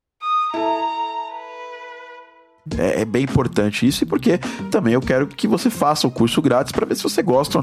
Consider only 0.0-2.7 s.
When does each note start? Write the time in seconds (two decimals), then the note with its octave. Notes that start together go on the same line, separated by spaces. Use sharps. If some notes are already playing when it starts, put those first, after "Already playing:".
0.22 D#6
0.54 E4 A4 A#5
1.34 B4